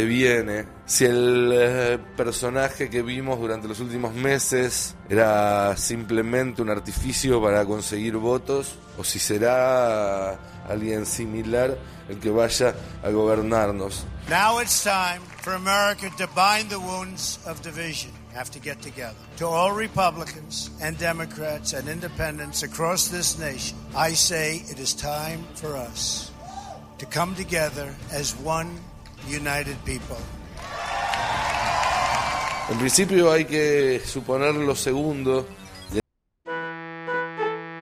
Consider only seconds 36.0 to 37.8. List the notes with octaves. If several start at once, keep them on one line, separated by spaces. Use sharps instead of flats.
E3 B4
B4
A4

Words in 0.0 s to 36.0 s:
viene. Si el eh, personaje que vimos durante los últimos meses era simplemente un artificio para conseguir votos o si será alguien similar el que vaya a gobernarnos. Now it's time for America to bind the wounds of division. Have to get together. To all Republicans and Democrats and independents across this nation, I say it is time for us to come together as one united people. En principio hay que suponer lo segundo y